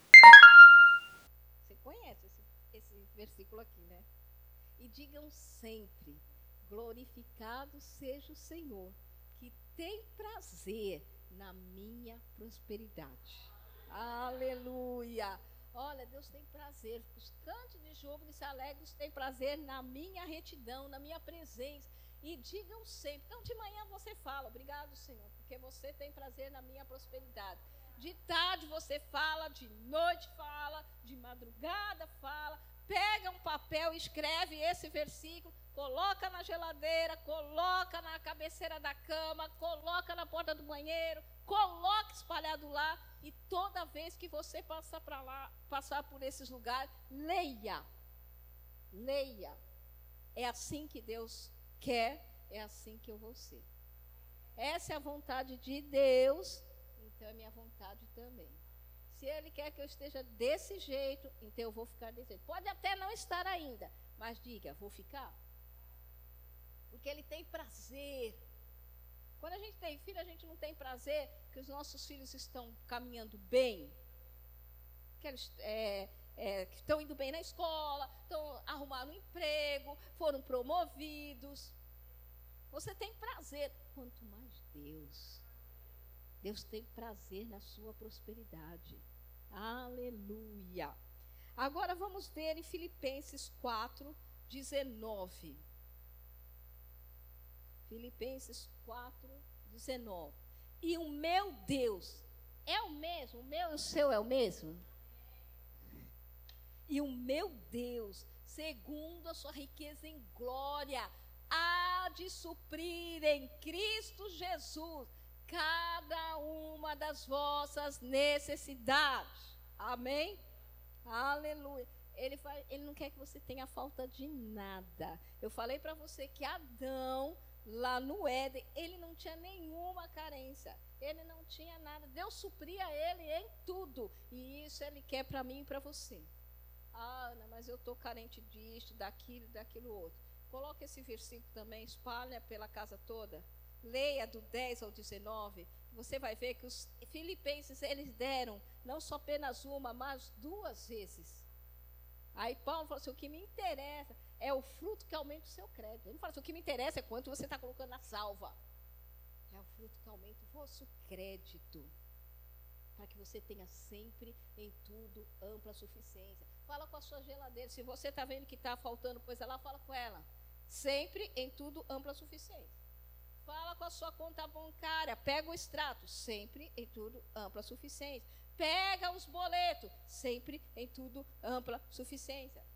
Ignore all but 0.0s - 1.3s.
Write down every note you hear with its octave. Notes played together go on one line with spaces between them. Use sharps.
C7
A#5
G#6
F6